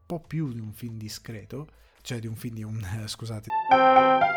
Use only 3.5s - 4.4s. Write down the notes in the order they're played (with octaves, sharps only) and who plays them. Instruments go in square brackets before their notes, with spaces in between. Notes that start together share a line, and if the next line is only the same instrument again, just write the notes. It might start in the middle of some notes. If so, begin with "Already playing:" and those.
Already playing: [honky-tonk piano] A5
[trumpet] C4 [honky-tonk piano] G5
[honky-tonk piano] G5
F5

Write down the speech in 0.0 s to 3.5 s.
po' più di un film discreto cioè di un film di un, scusate,